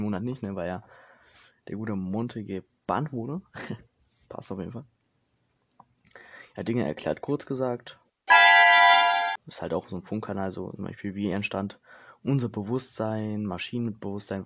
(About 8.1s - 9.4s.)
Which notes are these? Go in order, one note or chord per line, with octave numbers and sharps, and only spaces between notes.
F5 G5 A5 B5 G#6